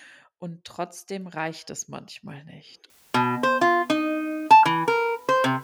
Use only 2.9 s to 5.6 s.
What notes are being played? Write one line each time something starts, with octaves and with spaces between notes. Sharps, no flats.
B2
C5
F4
D#4
A5
E3
A#4
C5
C3